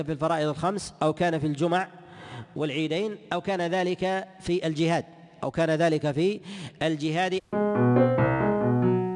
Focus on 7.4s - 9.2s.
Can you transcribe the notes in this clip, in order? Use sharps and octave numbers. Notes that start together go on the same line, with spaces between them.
G#3
B2
C4
C2
G#3
B2
F#3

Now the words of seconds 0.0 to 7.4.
في الفرائض الخمس أو كان في الجمع والعيدين أو كان ذلك في الجهاد. أو كان ذلك في الجهاد